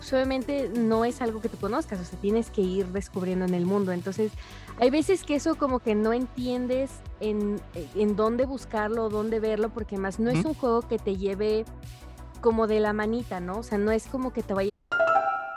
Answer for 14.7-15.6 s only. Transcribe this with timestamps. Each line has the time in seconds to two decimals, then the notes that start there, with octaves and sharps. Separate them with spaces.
14.92 F6
14.99 E5
15.07 E6
15.15 G5